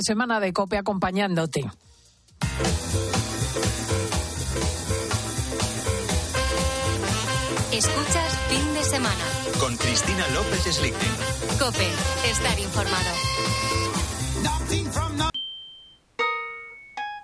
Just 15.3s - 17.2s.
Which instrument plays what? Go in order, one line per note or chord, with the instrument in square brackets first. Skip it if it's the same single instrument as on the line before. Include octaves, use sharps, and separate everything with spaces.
[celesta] G7
[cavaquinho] A#4 D#6 [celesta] C#7
[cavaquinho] G#5